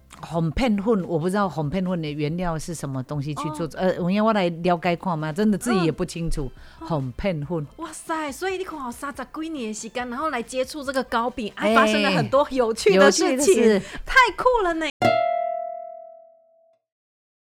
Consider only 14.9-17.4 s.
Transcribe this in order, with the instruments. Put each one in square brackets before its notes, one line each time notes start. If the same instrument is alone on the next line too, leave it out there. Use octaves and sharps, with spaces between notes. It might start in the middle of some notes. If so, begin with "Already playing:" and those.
[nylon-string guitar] E5 F5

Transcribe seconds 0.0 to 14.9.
红片粉。我不知道红片粉的原料是什么东西去做。呃，我要我来了解看嘛，真的自己也不清楚。红片粉，哇塞！所以你看好三十几年的时间，然后来接触这个糕饼，还哎发生了很多有趣的事情，太酷了呢！